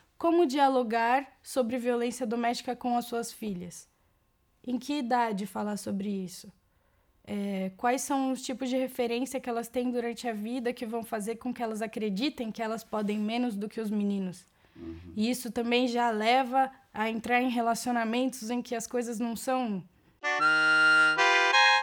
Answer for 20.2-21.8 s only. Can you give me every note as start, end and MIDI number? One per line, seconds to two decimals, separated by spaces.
20.24 20.38 62
20.24 20.38 66
20.40 21.12 51
20.40 21.12 89
21.18 21.51 65
21.18 21.51 67
21.18 21.51 71
21.53 21.78 72
21.53 21.78 80
21.53 21.78 82